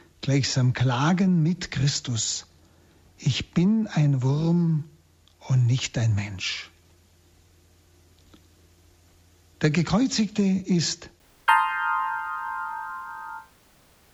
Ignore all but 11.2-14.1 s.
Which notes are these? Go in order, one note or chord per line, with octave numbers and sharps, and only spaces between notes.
A5 A#5 C6 D#6 F6 G6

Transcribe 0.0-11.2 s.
gleichsam klagen mit Christus. Ich bin ein Wurm und nicht ein Mensch. Der Gekreuzigte ist